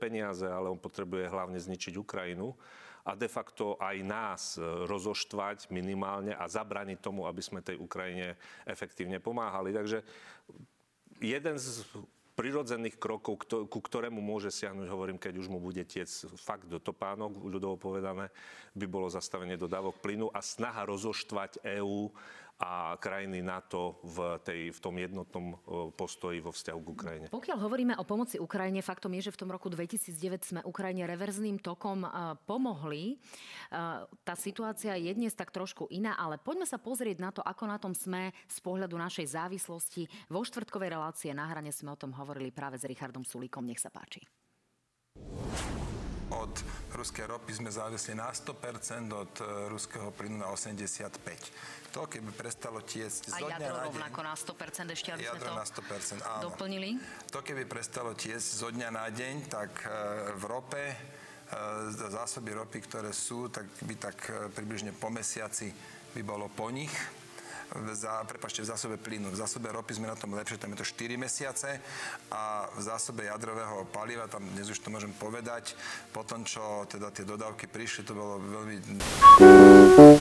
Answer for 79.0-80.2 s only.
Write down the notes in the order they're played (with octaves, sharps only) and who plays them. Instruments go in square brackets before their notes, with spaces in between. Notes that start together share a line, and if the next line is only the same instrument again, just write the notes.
[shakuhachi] C#6
[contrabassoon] G2 [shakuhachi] F#4
[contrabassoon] G2
D3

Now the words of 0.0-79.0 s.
peniaze, ale on potrebuje hlavne zničiť Ukrajinu a de facto aj nás rozoštvať minimálne a zabraniť tomu, aby sme tej Ukrajine efektívne pomáhali. Takže jeden z prirodzených krokov, ku ktorému môže siahnuť, hovorím, keď už mu bude tiec fakt do topánok, ľudovo povedané, by bolo zastavenie dodávok plynu a snaha rozoštvať EÚ a krajiny NATO v, tej, v tom jednotnom postoji vo vzťahu k Ukrajine. Pokiaľ hovoríme o pomoci Ukrajine, faktom je, že v tom roku 2009 sme Ukrajine reverzným tokom pomohli. Tá situácia je dnes tak trošku iná, ale poďme sa pozrieť na to, ako na tom sme z pohľadu našej závislosti. Vo štvrtkovej relácie na hrane sme o tom hovorili práve s Richardom Sulíkom. Nech sa páči od ruskej ropy sme závisli na 100%, od e, ruského plynu na 85%. To, keby prestalo tiecť zo dňa na deň... rovnako na 100% ešte, aby jadro sme to na 100%, áno. doplnili? To, keby prestalo tiecť zo dňa na deň, tak e, v rope e, zásoby ropy, ktoré sú, tak by tak približne po mesiaci by bolo po nich za, prepačte, v zásobe plynu. V zásobe ropy sme na tom lepšie, tam je to 4 mesiace a v zásobe jadrového paliva, tam dnes už to môžem povedať, po tom, čo teda tie dodávky prišli, to bolo veľmi